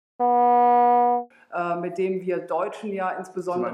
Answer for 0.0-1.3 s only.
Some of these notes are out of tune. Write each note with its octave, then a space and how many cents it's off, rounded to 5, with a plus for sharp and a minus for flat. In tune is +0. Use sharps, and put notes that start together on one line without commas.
B3 -30